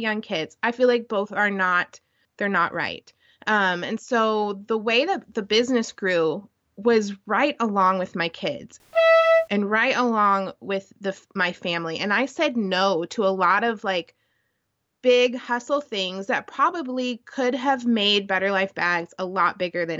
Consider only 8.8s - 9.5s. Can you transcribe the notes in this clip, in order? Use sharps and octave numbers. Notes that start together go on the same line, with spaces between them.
E5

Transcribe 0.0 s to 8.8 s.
young kids. I feel like both are not they're not right. Um, and so the way that the business grew was right along with my kids